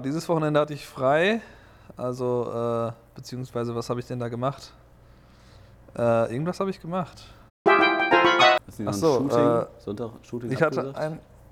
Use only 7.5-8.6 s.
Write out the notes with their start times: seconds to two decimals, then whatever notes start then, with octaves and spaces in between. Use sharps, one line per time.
7.66 F4 G4 G#4 E5 G5
7.79 E4 F5 G5
8.00 G5
8.11 F4 A4 C5 F5 G#5 A#5
8.24 F4 B5 C#6
8.39 D#5 E5 F#5 A5 C#6 D#6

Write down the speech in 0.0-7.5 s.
Dieses Wochenende hatte ich frei. Also, äh, beziehungsweise, was habe ich denn da gemacht? Äh, irgendwas habe ich gemacht.